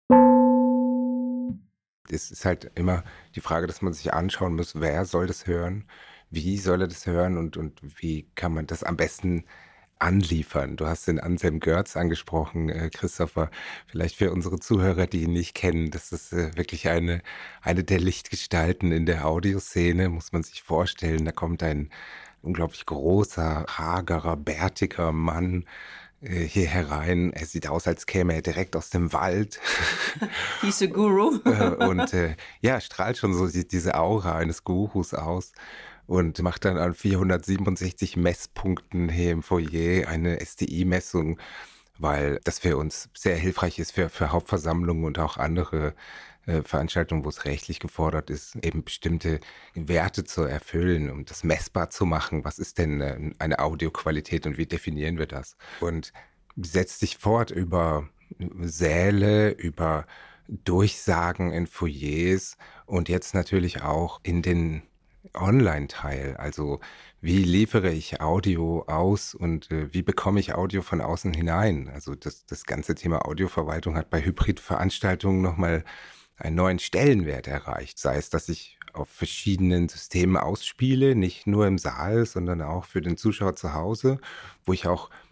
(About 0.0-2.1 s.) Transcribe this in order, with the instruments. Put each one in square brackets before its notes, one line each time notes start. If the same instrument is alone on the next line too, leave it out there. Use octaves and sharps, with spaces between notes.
[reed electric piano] B3 C5 A5